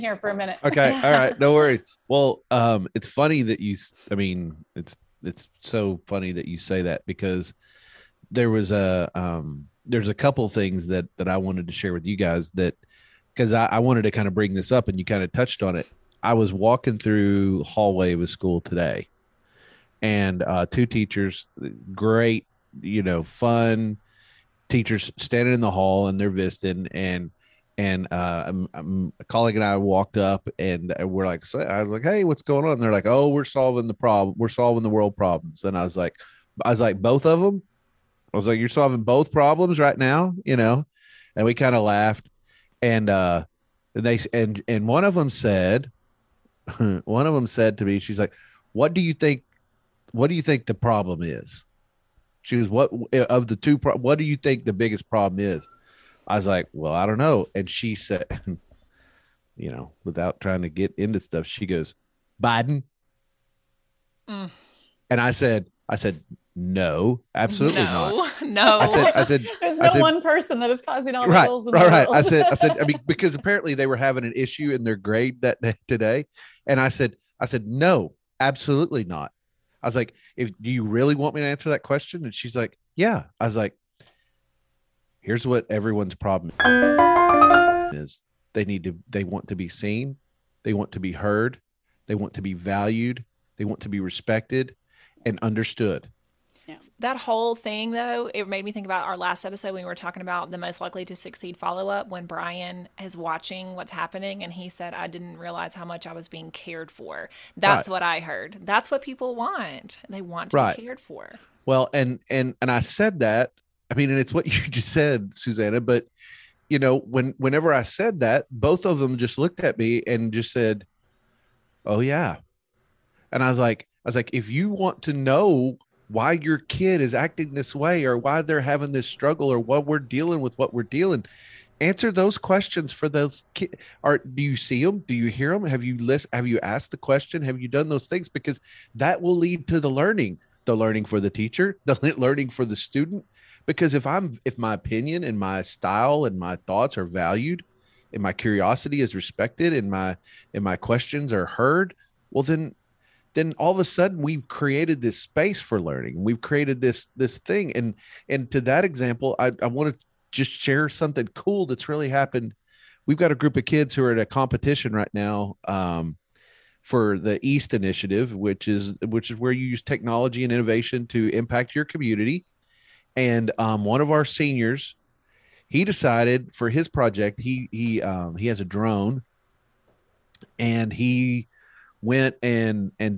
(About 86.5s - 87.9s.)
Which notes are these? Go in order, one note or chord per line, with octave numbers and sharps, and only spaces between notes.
G#6
B3 G6
D4
F4 B5
F4 C6
D4 D6
D#6
F4 F6
F4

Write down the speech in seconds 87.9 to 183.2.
is. They need to, they want to be seen. They want to be heard. They want to be valued. They want to be respected and understood. Yeah. That whole thing, though, it made me think about our last episode when we were talking about the most likely to succeed follow up when Brian is watching what's happening and he said, I didn't realize how much I was being cared for. That's right. what I heard. That's what people want. They want to right. be cared for. Well, and and and I said that. I mean, and it's what you just said, Susannah, but you know, when whenever I said that, both of them just looked at me and just said, Oh yeah. And I was like, I was like, if you want to know why your kid is acting this way or why they're having this struggle or what we're dealing with what we're dealing. Answer those questions for those kids are do you see them do you hear them have you list have you asked the question? Have you done those things? Because that will lead to the learning the learning for the teacher the learning for the student. Because if i'm if my opinion and my style and my thoughts are valued and my curiosity is respected and my and my questions are heard well then then all of a sudden we've created this space for learning. We've created this this thing. And and to that example i, I want to just share something cool that's really happened. We've got a group of kids who are at a competition right now um, for the east initiative which is which is where you use technology and innovation to impact your community. And um, one of our seniors he decided for his project he he um, he has a drone. And he went and and